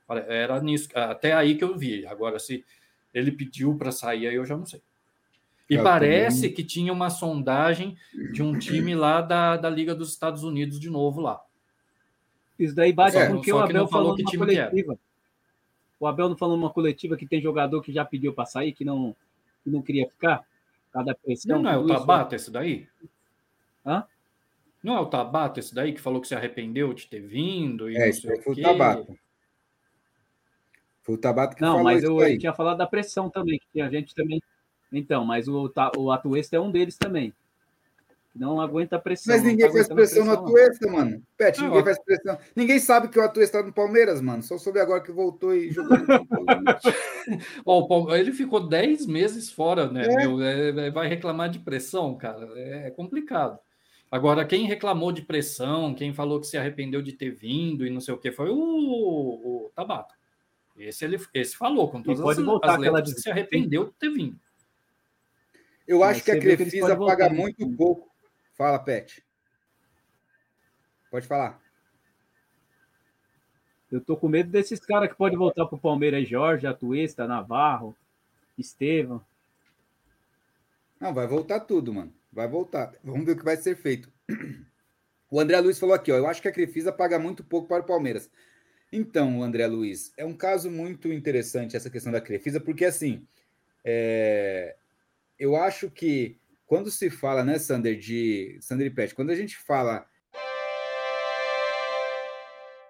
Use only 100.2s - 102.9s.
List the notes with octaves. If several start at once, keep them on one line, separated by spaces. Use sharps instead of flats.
C5 D5 E5 G5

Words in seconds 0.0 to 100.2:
era nisso, até aí que eu vi. Agora, se ele pediu para sair, aí eu já não sei. E parece também. que tinha uma sondagem de um time lá da, da Liga dos Estados Unidos de novo lá. Isso daí bate é, com o que o Abel falou que time coletiva. O Abel não falou numa coletiva que tem jogador que já pediu para sair, que não, que não queria ficar? Cada pressão. Não, não é o Tabata esse daí? Hã? Não é o Tabata esse daí que falou que se arrependeu de ter vindo? E é, isso foi o Tabata. Foi o Tabata que não, falou mas eu, eu, tinha falado da pressão também, que a gente também. Então, mas o, o Atuesta é um deles também. Não aguenta pressão. Mas ninguém tá faz pressão, pressão no Atuesta, mano. Pet, ninguém faz pressão. Ninguém sabe que o Atuesta tá no Palmeiras, mano. Só soube agora que voltou e jogou. oh, ele ficou 10 meses fora, né? É. Meu, é, é, vai reclamar de pressão, cara. É complicado. Agora, quem reclamou de pressão, quem falou que se arrependeu de ter vindo e não sei o que, foi o, o Tabata. Esse ele esse falou com todas pode as, voltar as letras que se arrependeu de ter vindo. Eu acho Mas que a Crefisa paga muito pouco Fala, Pet. Pode falar. Eu tô com medo desses caras que podem voltar pro Palmeiras, Jorge, Atuesta, Navarro, Estevam. Não, vai voltar tudo, mano. Vai voltar. Vamos ver o que vai ser feito. O André Luiz falou aqui, ó. Eu acho que a Crefisa paga muito pouco para o Palmeiras. Então, André Luiz, é um caso muito interessante essa questão da Crefisa, porque assim, é... eu acho que quando se fala, né, Sander, de Sander Pet, quando a gente fala